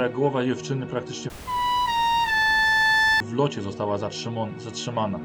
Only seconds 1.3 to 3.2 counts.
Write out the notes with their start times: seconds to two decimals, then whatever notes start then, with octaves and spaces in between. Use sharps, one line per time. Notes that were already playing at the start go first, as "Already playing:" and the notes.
1.48 B5
1.87 A#5
2.26 A5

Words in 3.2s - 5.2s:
w locie została zatrzymana.